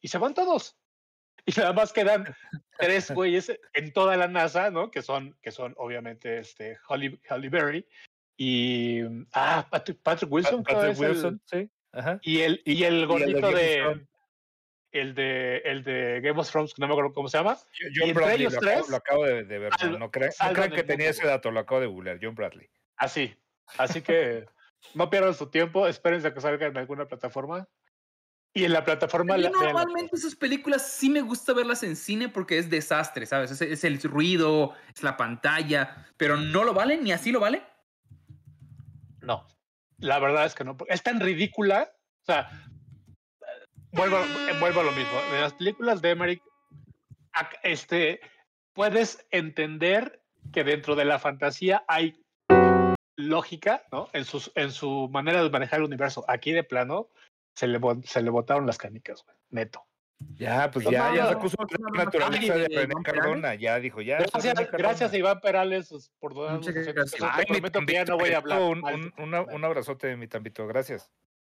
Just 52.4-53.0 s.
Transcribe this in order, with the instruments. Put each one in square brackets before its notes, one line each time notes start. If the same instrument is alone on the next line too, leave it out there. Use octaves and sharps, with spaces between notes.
[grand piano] F#2 F#3 C4 G4 B4 [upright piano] F#4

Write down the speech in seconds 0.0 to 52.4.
Y se van todos. Y nada más quedan tres güeyes en toda la NASA, ¿no? Que son, que son obviamente este Holly, Halle Berry y ah, Patrick, Patrick Wilson. creo Patrick el- Wilson, sí. Ajá. y el, y el gordito de, el de el de Game of Thrones, que no me acuerdo cómo se llama. John entre Bradley, ellos lo, acabo, tres, lo acabo de, de ver. salvan- no, no, cre- no que tenía mundo, ese dato, lo acabo de googlear. John Bradley. Así. Así que no pierdan su tiempo, espérense a que salga en alguna plataforma. Y en la plataforma la- normalmente esas películas sí me gusta verlas en cine porque es desastre, ¿sabes? Es, es el ruido, es la pantalla, pero no lo vale, ni así lo vale. No, la verdad es que no. Es tan ridícula. O sea, vuelvo, vuelvo a lo mismo. En las películas de Emmerich, ac- este, puedes entender que dentro de la fantasía hay